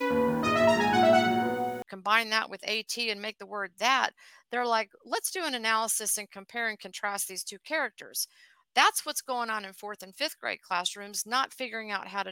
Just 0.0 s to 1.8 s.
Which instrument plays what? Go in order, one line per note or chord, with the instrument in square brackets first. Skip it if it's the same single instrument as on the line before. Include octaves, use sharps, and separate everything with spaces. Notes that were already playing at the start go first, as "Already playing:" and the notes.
Already playing: [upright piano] C#4 [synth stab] B4
[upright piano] D#2
D#3
[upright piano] A#1 [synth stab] D#5
[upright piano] A#1 [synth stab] E5
[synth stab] A#5
[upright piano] G#2 [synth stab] G#5
[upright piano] A#2 [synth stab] F#5
[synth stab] E5
[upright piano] A#2 [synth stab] F#5
[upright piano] F#3
B3